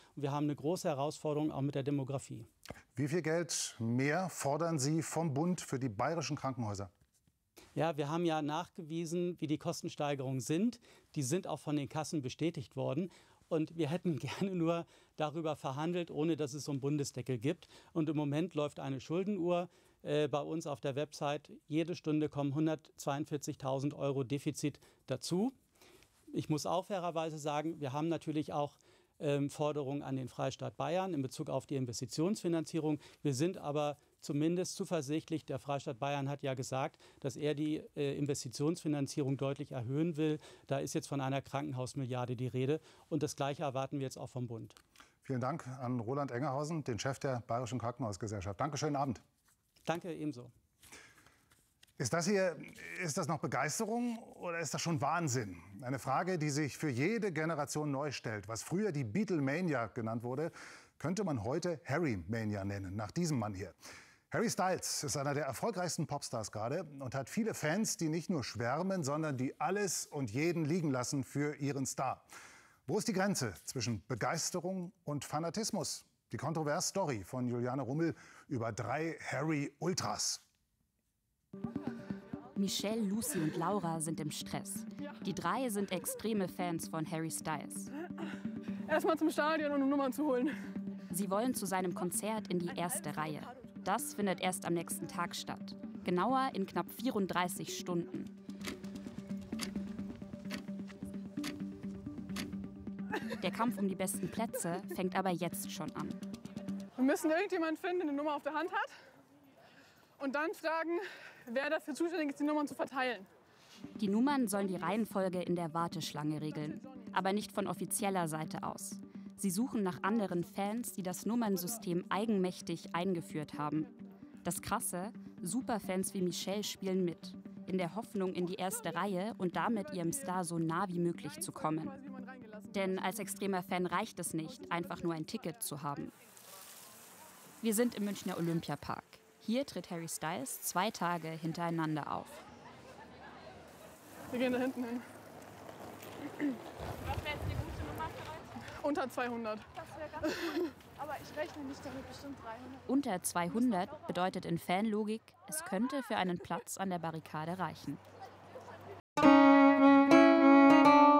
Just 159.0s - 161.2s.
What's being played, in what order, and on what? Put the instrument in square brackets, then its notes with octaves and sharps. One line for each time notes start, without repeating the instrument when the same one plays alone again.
[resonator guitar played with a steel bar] D4
[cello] C#4 [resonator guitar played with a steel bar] D#4
[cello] C#4
[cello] C#4 [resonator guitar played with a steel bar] E4
[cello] C#4
[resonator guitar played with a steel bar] D#4
D4